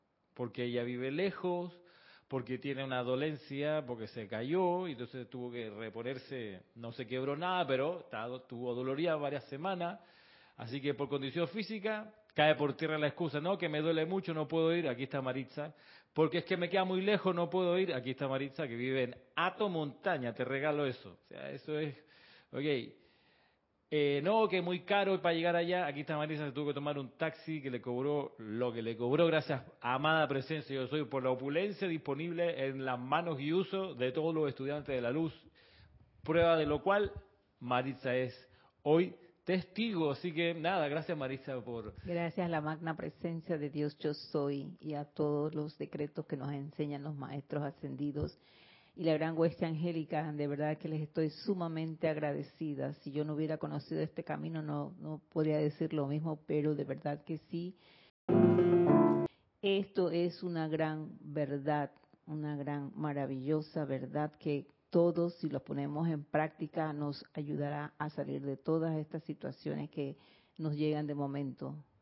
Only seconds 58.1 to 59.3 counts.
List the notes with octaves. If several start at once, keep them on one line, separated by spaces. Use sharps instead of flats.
A2 F3 G3 B3
F3
F3
F3
D3 A3 E4